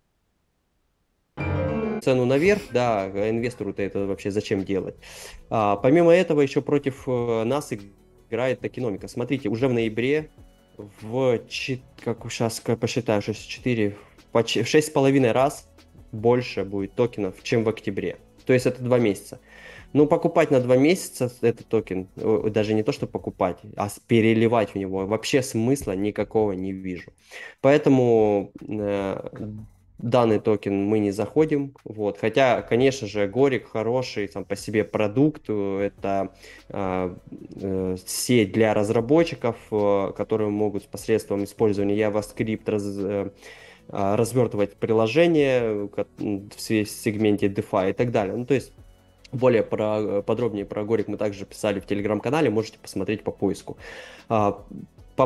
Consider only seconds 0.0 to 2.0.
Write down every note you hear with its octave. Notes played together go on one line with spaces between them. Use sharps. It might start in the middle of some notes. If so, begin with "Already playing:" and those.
F#1 D2 D4 D#4 D7
D2 C5
A3 A#3
G#3 F#4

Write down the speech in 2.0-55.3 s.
цену наверх, да, а инвестору-то это вообще зачем делать? А, помимо этого, еще против нас играет экономика. Смотрите, уже в ноябре в, как сейчас посчитаю, 4, в 6,5 раз больше будет токенов, чем в октябре. То есть это два месяца. Ну, покупать на два месяца этот токен, даже не то, что покупать, а переливать в него, вообще смысла никакого не вижу. Поэтому э, данный токен мы не заходим. Вот. Хотя, конечно же, Агорик хороший сам по себе продукт. Это э, э, сеть для разработчиков, э, которые могут посредством использования JavaScript раз, э, развертывать приложение в сегменте DeFi и так далее. Ну, то есть более про, подробнее про Горик мы также писали в телеграм-канале, можете посмотреть по поиску. А, по